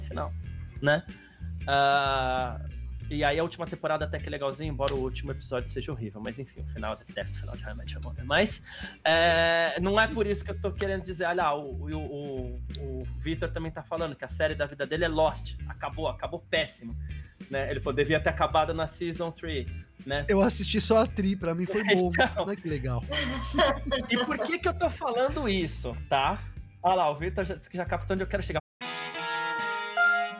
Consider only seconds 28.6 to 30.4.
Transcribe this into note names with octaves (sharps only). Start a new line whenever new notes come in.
B3 G#4
E4 A#4 G#5
G#3
F5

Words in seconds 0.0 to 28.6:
final, né? Uh, e aí a última temporada até que é legalzinho, embora o último episódio seja horrível. Mas enfim, o final, eu detesto o final de Your Mother. Mas é, não é por isso que eu tô querendo dizer, olha, o, o, o, o Victor também tá falando que a série da vida dele é Lost. Acabou, acabou péssimo. Né? Ele devia ter acabado na Season 3, né? Eu assisti só a Tri, pra mim foi bom. Então... Olha que legal. e por que que eu tô falando isso, tá? Olha lá, o Victor já disse que já captou onde eu quero chegar.